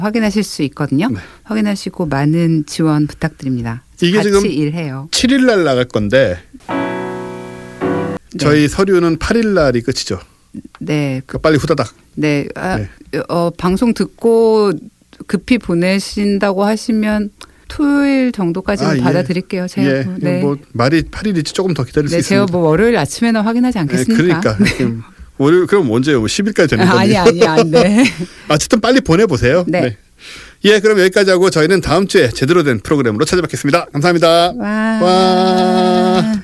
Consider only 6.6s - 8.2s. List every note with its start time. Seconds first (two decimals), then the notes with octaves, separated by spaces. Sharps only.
6.69 B2 F#3 C#4 E4
7.81 G2 E3 G3 C#4 F#4